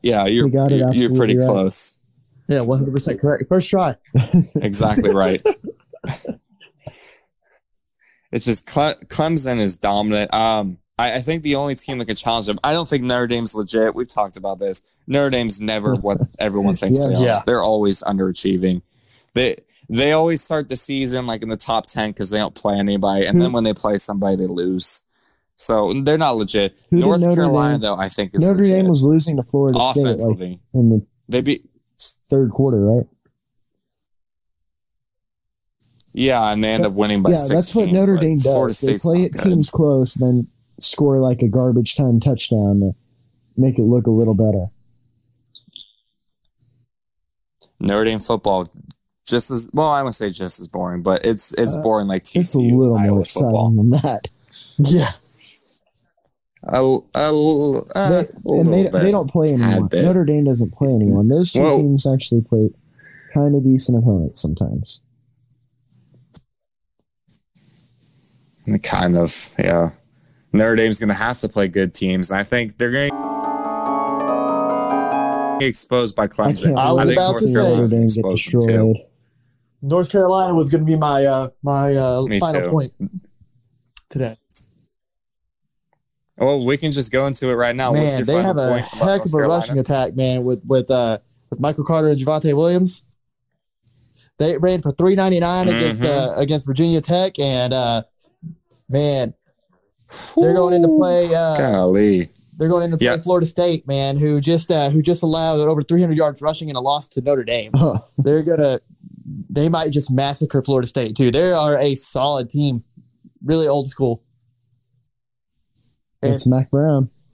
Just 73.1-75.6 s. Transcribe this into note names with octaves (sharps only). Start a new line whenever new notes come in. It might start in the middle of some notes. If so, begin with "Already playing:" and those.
Already playing: C#3 D4 G4
A3
D4 G#4
A3
C#3 C#5
C#3
D5
B3 D#5
F#3
B3 F5
C#3 G5
C#3 G#5
C#3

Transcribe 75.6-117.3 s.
get exposed by Clemson. I, was I think about North to say- Carolina's Notre gonna Dame get expose too. destroyed. North Carolina was going to be my uh, my uh, final too. point today. Well, we can just go into it right now. What's man, your they have a heck of a rushing attack, man, with with uh with Michael Carter and Javonte Williams. They ran for three ninety nine against uh, against Virginia Tech, and uh, man, they're going into play. Uh, Golly. they're going into play Yeah. Florida State, man, who just uh, who just allowed over three hundred yards rushing and a loss to Notre Dame. Huh. They're gonna they might just massacre Florida State too. They are a solid team, really old school. And- It's Mack Brown.